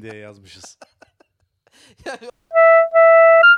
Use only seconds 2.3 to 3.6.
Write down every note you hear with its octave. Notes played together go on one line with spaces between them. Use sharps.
E5
E5
F6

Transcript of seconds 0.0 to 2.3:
diye yazmışız. Yani